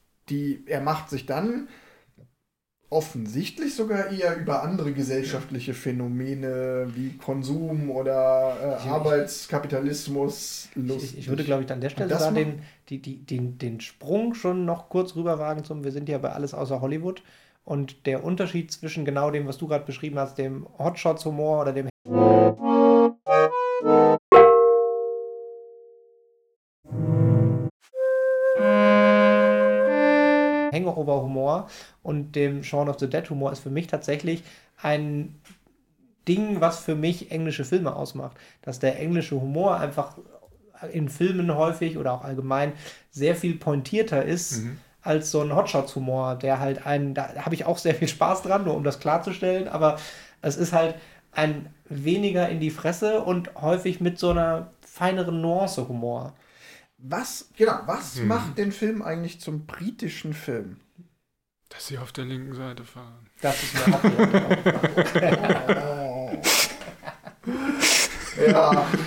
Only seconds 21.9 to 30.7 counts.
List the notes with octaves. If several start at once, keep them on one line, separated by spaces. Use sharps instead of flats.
A2 F3 B3
A#3 C#4
D#3 C#5 D#5 G5
B4
D#3 G#3 B3 D#4 A4
G4 A#4 F5
A2 C3 D#3 E3
C5
G#3
D4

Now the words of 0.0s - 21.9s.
die, er macht sich dann offensichtlich sogar eher über andere gesellschaftliche Phänomene wie Konsum oder äh, Arbeitskapitalismus lustig. Ich, ich würde, glaube ich, an der Stelle sogar den, die, die, den, den Sprung schon noch kurz rüberwagen zum, wir sind ja bei alles außer Hollywood. Und der Unterschied zwischen genau dem, was du gerade beschrieben hast, dem Hotshots-Humor oder dem